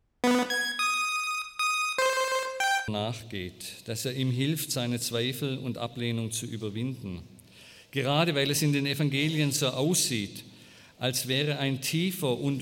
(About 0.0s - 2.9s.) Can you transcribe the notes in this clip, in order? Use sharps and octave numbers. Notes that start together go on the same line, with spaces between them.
B3
G#6
D#6
D#6
C5
G5